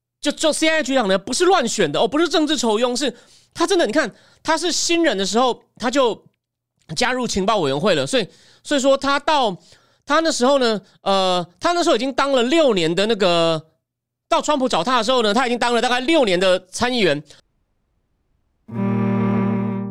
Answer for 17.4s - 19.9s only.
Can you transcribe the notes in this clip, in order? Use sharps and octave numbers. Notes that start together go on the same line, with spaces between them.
A#2 G3